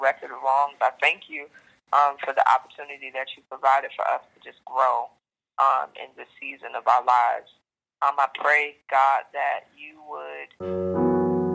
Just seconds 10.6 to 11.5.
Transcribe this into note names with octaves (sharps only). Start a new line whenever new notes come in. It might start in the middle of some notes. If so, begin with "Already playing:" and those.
Already playing: F#2
E3 B3 F#4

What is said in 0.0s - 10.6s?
record of wrongs. I thank you um, for the opportunity that you provided for us to just grow um, in this season of our lives. Um, I pray, God, that you would